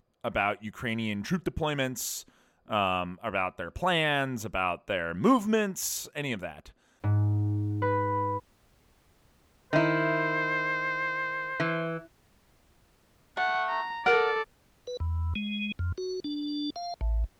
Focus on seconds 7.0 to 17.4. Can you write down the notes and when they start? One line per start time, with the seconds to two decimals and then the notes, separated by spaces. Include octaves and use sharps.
7.04 G#2
7.82 B4
9.73 D#3 E4 C5
11.60 E3
13.37 A3 F#5
13.69 A#5
14.06 A4 A#4 D5 F#5
14.87 B4
15.00 E2
15.36 G#3
15.79 F2
15.98 F#4
16.24 D4
16.76 F5
17.01 A1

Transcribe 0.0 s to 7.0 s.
about Ukrainian troop deployments, um, about their plans, about their movements, any of that